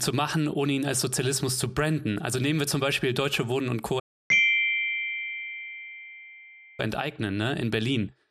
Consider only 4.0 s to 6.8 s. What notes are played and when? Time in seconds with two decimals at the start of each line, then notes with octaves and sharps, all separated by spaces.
4.30 C7 D7 G7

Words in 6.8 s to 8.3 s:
enteignen ne, in Berlin.